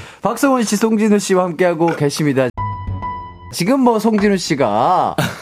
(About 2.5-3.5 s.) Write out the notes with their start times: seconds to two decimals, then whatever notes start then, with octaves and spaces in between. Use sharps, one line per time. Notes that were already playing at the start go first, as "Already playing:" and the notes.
2.57 G#2 B5
2.72 F#2
2.87 F#2
3.02 F2 B5